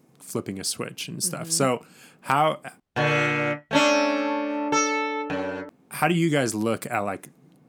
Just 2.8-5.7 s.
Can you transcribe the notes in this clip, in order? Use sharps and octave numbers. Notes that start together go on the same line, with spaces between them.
A#2 D3
A3 C#4 D4
A4
F#2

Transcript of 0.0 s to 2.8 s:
flipping a switch and stuff. Mm-hmm. So how